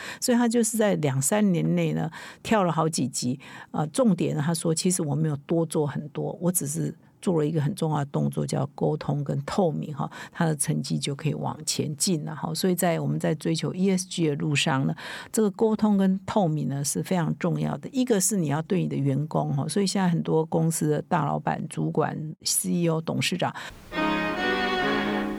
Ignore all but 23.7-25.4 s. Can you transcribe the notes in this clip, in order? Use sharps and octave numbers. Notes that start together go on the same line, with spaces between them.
F3 G#3 C#4 D#4
G3 B3 D4 F#4
D#3 G#3 C#4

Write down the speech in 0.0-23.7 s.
所以它就是在两三年年内呢跳了好几级啊。重点呢，他说其实我没有多做很多，我只是。做了一个很重要的动作，叫沟通跟透明哈，他的成绩就可以往前进了哈。所以在我们在追求 ESG 的路上呢，这个沟通跟透明呢是非常重要的。一个是你要对你的员工哈，所以现在很多公司的大老板、主管、CEO、董事长